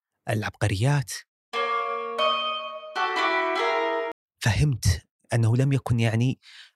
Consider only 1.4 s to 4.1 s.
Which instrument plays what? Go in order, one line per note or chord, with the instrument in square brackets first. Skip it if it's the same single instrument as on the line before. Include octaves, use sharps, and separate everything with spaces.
[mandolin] A#3 C#5
D#5 C#6
F#4 G4 A4
E4 F#4 G4
E4 G#4 A#4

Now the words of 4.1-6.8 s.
فهمت أنه لم يكن يعني